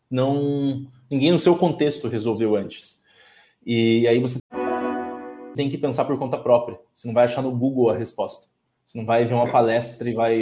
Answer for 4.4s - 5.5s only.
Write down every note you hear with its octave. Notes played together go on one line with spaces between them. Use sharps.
B3 D4 F#4 B4
E4
D4